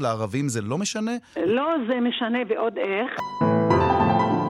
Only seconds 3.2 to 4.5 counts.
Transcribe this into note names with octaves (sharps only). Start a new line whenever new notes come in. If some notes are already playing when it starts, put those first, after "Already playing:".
Already playing: B5
A2 E3
F2 C3 F3 B5
A5
G5
A2 F3 A5
G5
B5
D3 F3